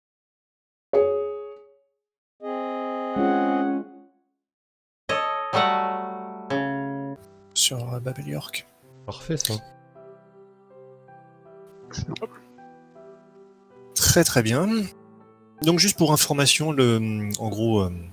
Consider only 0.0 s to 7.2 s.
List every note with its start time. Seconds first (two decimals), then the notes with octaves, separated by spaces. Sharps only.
0.93 G#4 C#5
2.42 C4 G#4 D#5
3.16 G#3 C#4 F4 F#5
5.09 A4 C#5 D#5
5.53 F#3 G3 A3 F#4 F#5
6.50 C#3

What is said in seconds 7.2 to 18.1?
sur euh, Babel York. Parfait ça. Très très bien. Donc juste pour information, le, en gros,